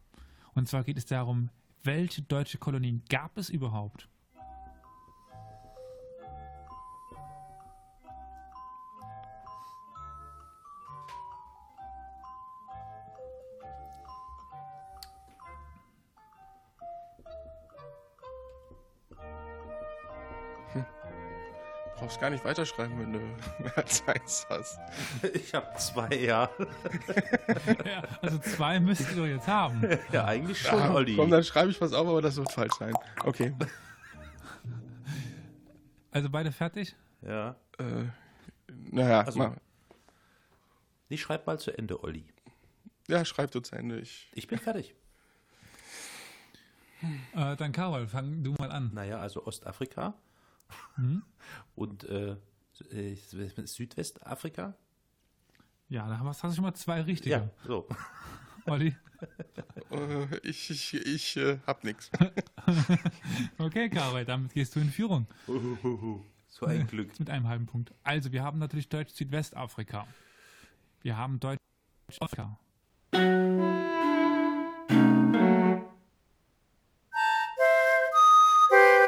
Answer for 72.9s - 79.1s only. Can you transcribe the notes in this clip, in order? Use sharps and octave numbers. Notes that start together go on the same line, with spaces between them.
F#3 F#4 F#5
E4
D4
C3 A3 C#4 D#4
F#3 A3 A#3
A5 A#5 G6
C5 E5
D#6
G4 B4 C5